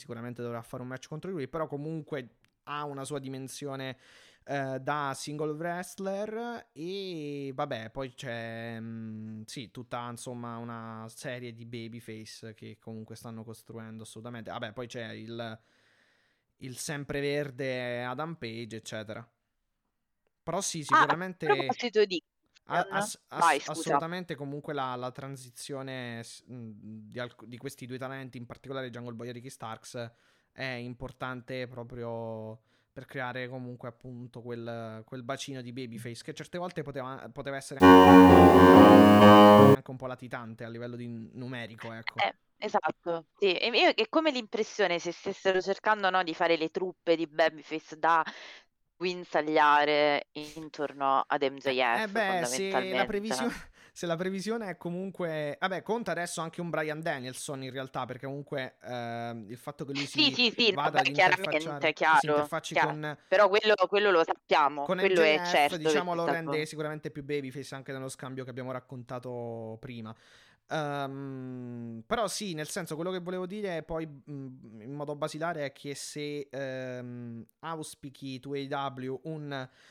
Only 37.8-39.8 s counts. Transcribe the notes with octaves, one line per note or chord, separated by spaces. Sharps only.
F#2
F#2
F2
F#2
G#2
G#2
C#3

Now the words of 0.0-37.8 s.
sicuramente dovrà fare un match contro lui però comunque ha una sua dimensione eh, da single wrestler e vabbè poi c'è mh, mm, sì tutta insomma una serie di babyface che comunque stanno costruendo assolutamente. Vabbè poi c'è il, il sempreverde Adam Page eccetera. Però sì ah, sicuramente ah, a proposito di Ass- ass- Vai, assolutamente comunque la, la transizione di, alc- di, questi due talenti, in particolare Jungle Boy e Ricky Starks, è importante proprio per creare comunque appunto quel, quel, bacino di babyface che certe volte poteva, poteva, essere